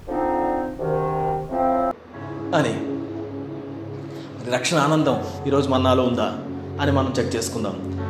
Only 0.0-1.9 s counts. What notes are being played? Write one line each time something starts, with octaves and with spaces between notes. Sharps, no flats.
D3 F3 C4 D#4
D2 C3 D#3
A2 F3 C4 F4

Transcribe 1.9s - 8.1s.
అని. రక్షణ ఆనందం ఈరోజు మన్నాలో ఉందా? అని మనం చెక్ చేసుకుందాం.